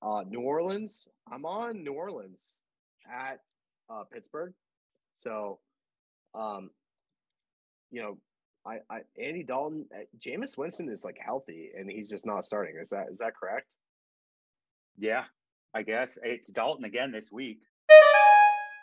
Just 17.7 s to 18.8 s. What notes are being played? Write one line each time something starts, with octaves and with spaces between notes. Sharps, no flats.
D#5
D5
G#5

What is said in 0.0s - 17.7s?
Uh, New Orleans, I'm on New Orleans at uh, Pittsburgh. So, um, you know, I, I Andy Dalton, uh, Jameis Winston is like healthy and he's just not starting. Is that is that correct? Yeah, I guess it's Dalton again this week.